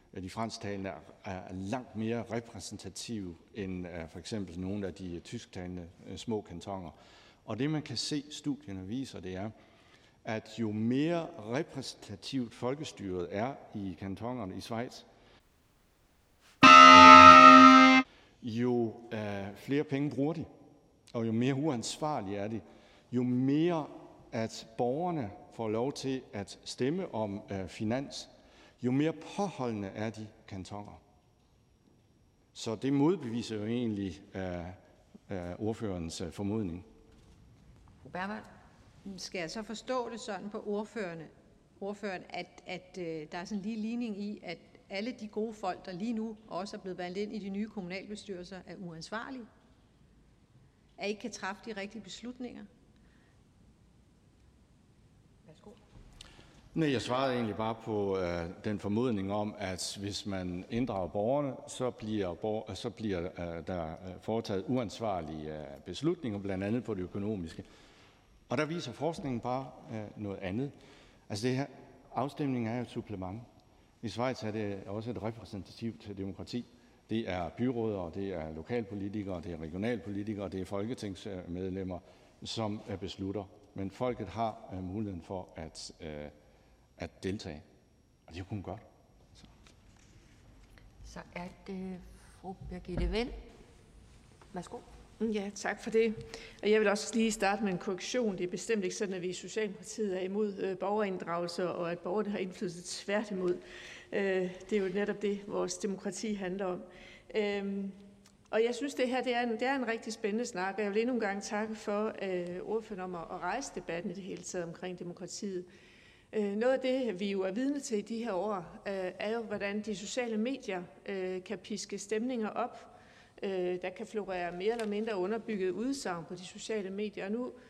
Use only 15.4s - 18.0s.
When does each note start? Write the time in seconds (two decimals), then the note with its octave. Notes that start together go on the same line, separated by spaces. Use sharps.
16.64 C4 D#5 A5 E6